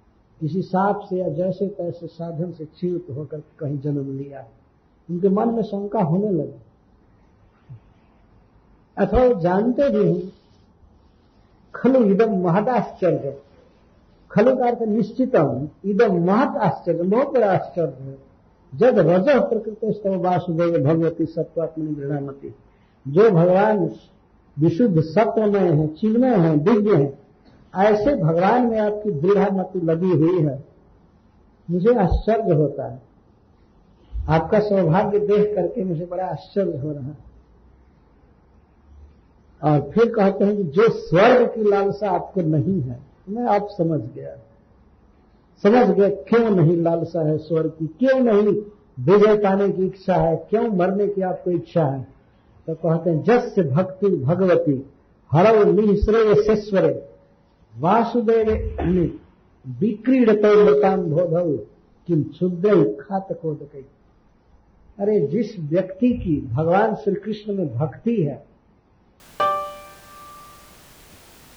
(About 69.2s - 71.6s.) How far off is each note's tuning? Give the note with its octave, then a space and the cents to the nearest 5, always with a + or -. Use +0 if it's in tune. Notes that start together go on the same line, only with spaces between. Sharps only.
D5 +0 G5 +0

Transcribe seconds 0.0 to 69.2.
किसी सांप से या जैसे तैसे साधन से क्षीत होकर कहीं जन्म लिया। है उनके मन में शंका होने लगी। अथवा जानते भी हैं, खलु इदम महत आश्चर्य। खलु का अर्थ निश्चितम इदम महत आश्चर्य, बहुत बड़ा आश्चर्य है। जब रज प्रकृत वासुदेव, भगवती सत्वात्मनि दृढ़ामती। जो भगवान विशुद्ध सत्व में है, चिन्मय है, दिव्य है, ऐसे भगवान में आपकी दृढ़ मति लगी हुई है। मुझे आश्चर्य होता है। आपका सौभाग्य देख करके मुझे बड़ा आश्चर्य हो रहा है। और फिर कहते हैं कि जो स्वर्ग की लालसा आपको नहीं है, मैं आप समझ गया। समझ गए क्यों नहीं लालसा है स्वर्ग की? क्यों नहीं विजय पाने की इच्छा है? क्यों मरने की आपको इच्छा है? तो कहते हैं जस भक्ति भगवती हरव निश्रेयसेश्वर वासुदेव विक्रीडतो मृतान बोधव किम क्षुद्र खातकोद कई अरे जिस व्यक्ति की भगवान श्री कृष्ण में भक्ति है,